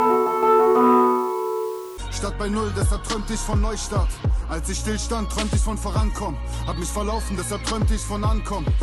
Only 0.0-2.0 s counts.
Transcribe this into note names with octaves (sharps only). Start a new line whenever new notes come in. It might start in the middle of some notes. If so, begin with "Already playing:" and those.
Already playing: B3 A4
F#4
A4
A4
F#4
B3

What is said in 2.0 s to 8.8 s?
Statt bei Null, deshalb träumte ich von Neustart. Als ich still stand, träumte ich von Vorankommen. Hab mich verlaufen, deshalb träumte ich von Ankommen.